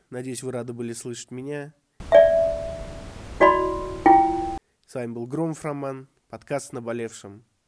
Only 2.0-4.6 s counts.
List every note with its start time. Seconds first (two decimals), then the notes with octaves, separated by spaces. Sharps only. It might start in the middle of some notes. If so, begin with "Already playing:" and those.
2.12 D5 E5
3.40 E4 F#4 D5 D#5 B5 C6
4.06 E4 F4 G5